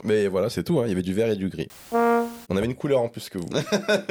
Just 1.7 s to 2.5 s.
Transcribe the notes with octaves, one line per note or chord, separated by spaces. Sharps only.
A#3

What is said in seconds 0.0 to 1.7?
Mais voilà, c'est tout. hein. Il y avait du vert et du gris.